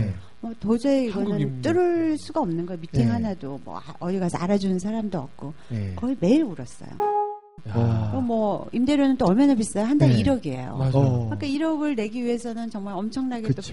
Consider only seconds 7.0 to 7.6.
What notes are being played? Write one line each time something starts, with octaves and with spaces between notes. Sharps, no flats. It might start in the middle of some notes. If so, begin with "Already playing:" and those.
Already playing: G#4 G#5